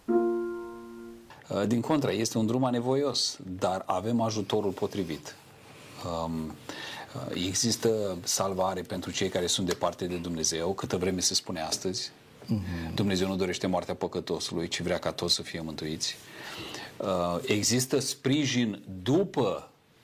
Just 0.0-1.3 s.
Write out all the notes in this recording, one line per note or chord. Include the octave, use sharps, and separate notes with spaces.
A#3 F4